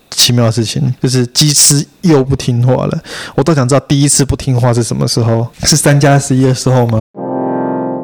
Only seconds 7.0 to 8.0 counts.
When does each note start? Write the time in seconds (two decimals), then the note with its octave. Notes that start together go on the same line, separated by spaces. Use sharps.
7.17 A2 C3 D#3 F3 G3